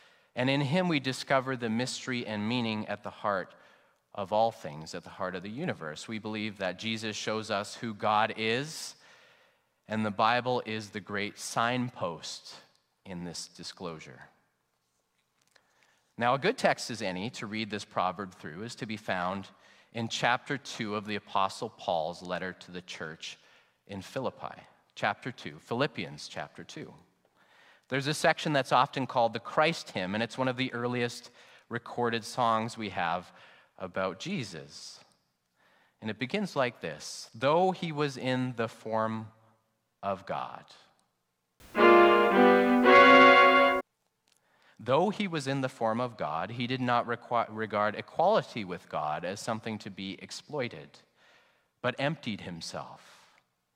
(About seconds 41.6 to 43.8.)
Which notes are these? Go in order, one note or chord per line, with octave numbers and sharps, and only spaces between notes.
G#3 A#3 F4 D5
G3 B3
C4 F#4 B4 C#5 F5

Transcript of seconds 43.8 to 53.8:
Though he was in the form of God, he did not requ- regard equality with God as something to be exploited, but emptied himself,